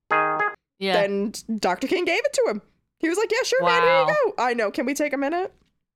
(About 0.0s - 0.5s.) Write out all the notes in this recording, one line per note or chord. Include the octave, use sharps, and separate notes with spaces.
D#3 G#4
G#4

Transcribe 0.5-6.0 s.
Yeah. Then Dr. King gave it to him. He was like, "Yeah, sure, man. Here you go." I know. Can we take a minute?